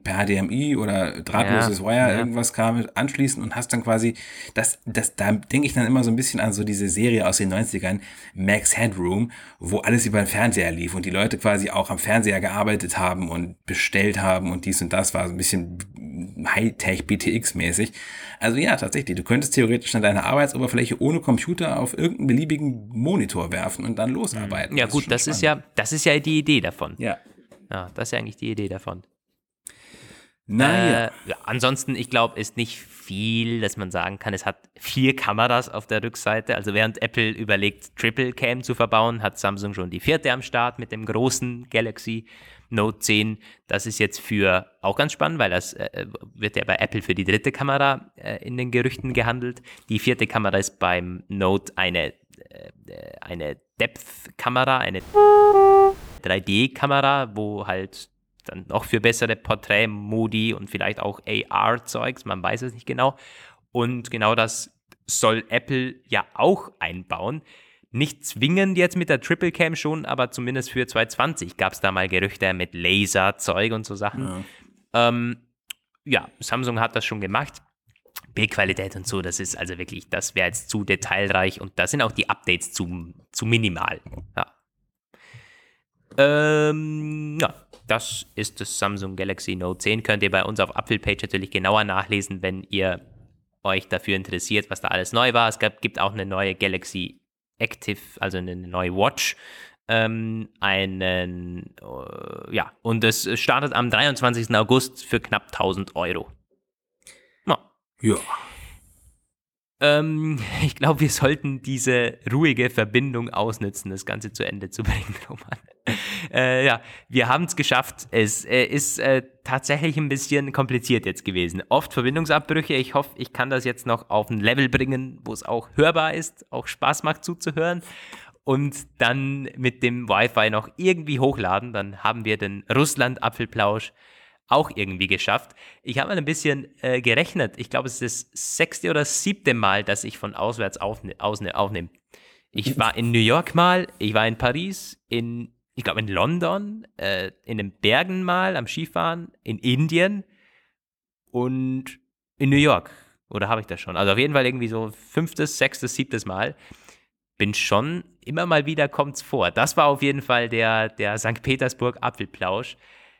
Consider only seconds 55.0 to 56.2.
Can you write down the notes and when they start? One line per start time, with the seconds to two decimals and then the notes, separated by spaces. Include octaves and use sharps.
55.16 G#4
55.53 G4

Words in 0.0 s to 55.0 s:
per HDMI oder drahtloses ja, Wire ja. irgendwas kam anschließen und hast dann quasi das das da denke ich dann immer so ein bisschen an so diese Serie aus den 90ern Max Headroom, wo alles über den Fernseher lief und die Leute quasi auch am Fernseher gearbeitet haben und bestellt haben und dies und das war so ein bisschen Hightech BTX mäßig. Also ja, tatsächlich, du könntest theoretisch dann deine Arbeitsoberfläche ohne Computer auf irgendeinen beliebigen Monitor werfen und dann losarbeiten. Ja, das gut, das spannend. ist ja das ist ja die Idee davon. Ja. Ja, das ist ja eigentlich die Idee davon. Naja. Äh, ja, ansonsten, ich glaube, ist nicht viel, dass man sagen kann, es hat vier Kameras auf der Rückseite. Also während Apple überlegt, Triple Cam zu verbauen, hat Samsung schon die vierte am Start mit dem großen Galaxy Note 10. Das ist jetzt für auch ganz spannend, weil das äh, wird ja bei Apple für die dritte Kamera äh, in den Gerüchten gehandelt. Die vierte Kamera ist beim Note eine, äh, eine Depth-Kamera, eine